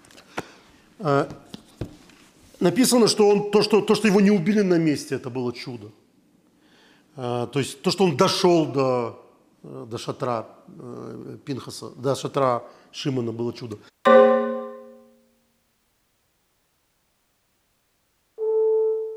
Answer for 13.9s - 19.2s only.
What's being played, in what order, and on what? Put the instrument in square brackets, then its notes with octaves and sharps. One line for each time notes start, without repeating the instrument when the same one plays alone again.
[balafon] A#3 G#4 C5 C#5 C6 D6
[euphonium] A4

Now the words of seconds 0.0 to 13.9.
Э, написано, что, он, то, что, то, что его не убили на месте, это было чудо. То есть то, что он дошел до, до шатра Пинхаса, до шатра Шимона было чудо.